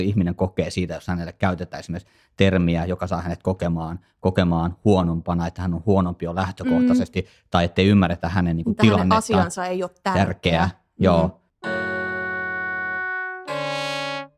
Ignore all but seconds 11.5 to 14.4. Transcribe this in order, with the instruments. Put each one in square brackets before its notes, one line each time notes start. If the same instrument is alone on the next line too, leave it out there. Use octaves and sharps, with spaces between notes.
[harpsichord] F#2 A2 C#3 [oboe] F#4
[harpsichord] D3 C5 G#5 [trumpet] C#4